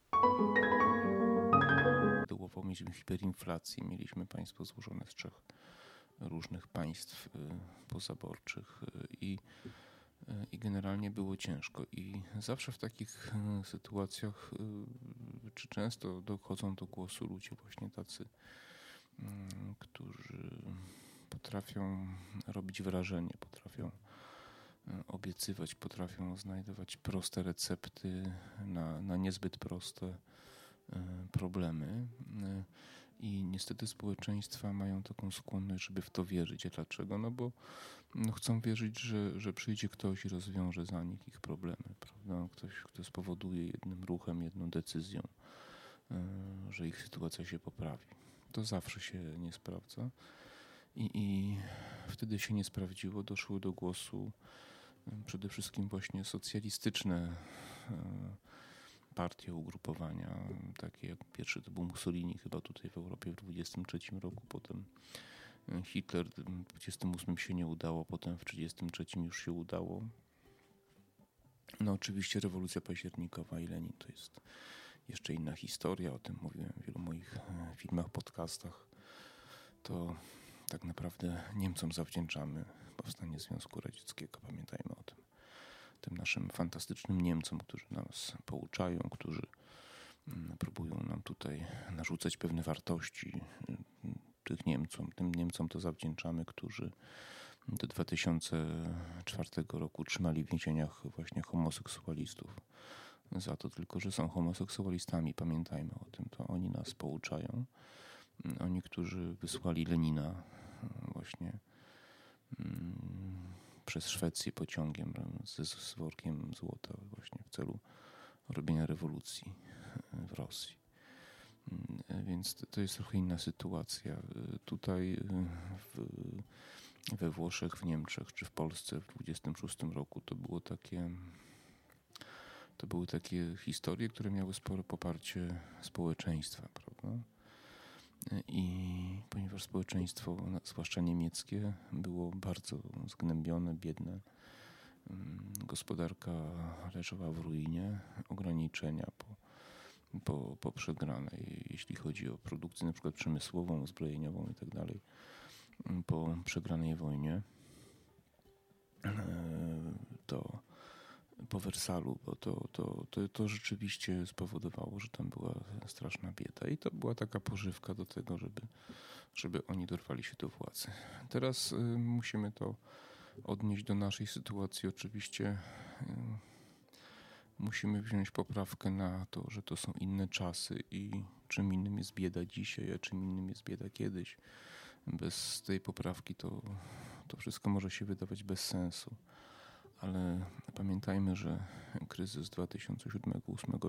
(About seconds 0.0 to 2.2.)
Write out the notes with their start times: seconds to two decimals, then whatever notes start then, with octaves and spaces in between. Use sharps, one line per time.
0.13 C#6
0.23 B3 B5
0.39 G#3
0.56 B3 A#6
0.63 G#6
0.71 B3 B5
0.80 C#6
0.87 A#3
1.03 G3
1.20 A#3
1.36 A#3
1.52 C#3 D#6
1.61 G#6
1.69 C#3 G6
1.78 G#6
1.85 B3
2.02 G#3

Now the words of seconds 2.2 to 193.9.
dołowało. Mieliśmy hiperinflację, mieliśmy państwo złożone z trzech różnych państw y, pozaborczych y, i, y, i generalnie było ciężko. I zawsze w takich sytuacjach, czy często dochodzą do głosu ludzie właśnie tacy którzy potrafią robić wrażenie, potrafią e, obiecywać, potrafią znajdować proste recepty na, na niezbyt proste e, problemy. E, I niestety społeczeństwa mają taką skłonność, żeby w to wierzyć. A dlaczego? No bo no chcą wierzyć, że, że przyjdzie ktoś i rozwiąże za nich ich problemy. Prawda? Ktoś, kto spowoduje jednym ruchem, jedną decyzją, że ich sytuacja się poprawi to zawsze się nie sprawdza. I, I wtedy się nie sprawdziło. Doszły do głosu przede wszystkim właśnie socjalistyczne e, partie, ugrupowania, takie jak pierwszy to był Mussolini chyba tutaj w Europie w 23 roku, potem Hitler w 28 się nie udało, potem w 33 już się udało. No oczywiście rewolucja październikowa i Lenin to jest jeszcze inna historia, o tym mówiłem w wielu moich e, filmach, podcastach, to tak naprawdę Niemcom zawdzięczamy powstanie Związku Radzieckiego. Pamiętajmy o tym. Tym naszym fantastycznym Niemcom, którzy nas pouczają, którzy mm, próbują nam tutaj narzucać pewne wartości mm, tych Niemcom. Tym Niemcom to zawdzięczamy, którzy do 2004 roku trzymali w więzieniach właśnie homoseksualistów za to tylko, że są homoseksualistami. Pamiętajmy o tym, to oni nas pouczają. Oni, którzy wysłali Lenina właśnie mm, przez Szwecję pociągiem z, z workiem złota właśnie w celu robienia rewolucji w Rosji. Więc to jest trochę inna sytuacja. Tutaj w, we Włoszech, w Niemczech czy w Polsce w 26 roku to było takie to były takie historie, które miały spore poparcie społeczeństwa, prawda? I ponieważ społeczeństwo, zwłaszcza niemieckie, było bardzo zgnębione, biedne, mm, gospodarka leżała w ruinie, ograniczenia po, po, po przegranej, jeśli chodzi o produkcję przykład przemysłową, uzbrojeniową i tak mm, po przegranej wojnie, e, to po Wersalu, bo to, to, to, to rzeczywiście spowodowało, że tam była straszna bieda i to była taka pożywka do tego, żeby, żeby oni dorwali się do władzy. Teraz y, musimy to odnieść do naszej sytuacji. Oczywiście y, musimy wziąć poprawkę na to, że to są inne czasy i czym innym jest bieda dzisiaj, a czym innym jest bieda kiedyś. Bez tej poprawki to, to wszystko może się wydawać bez sensu ale pamiętajmy, że kryzys 2007-2008